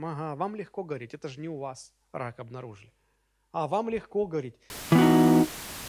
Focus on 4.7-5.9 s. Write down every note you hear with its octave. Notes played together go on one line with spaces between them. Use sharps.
E3 B3 D#4 F#4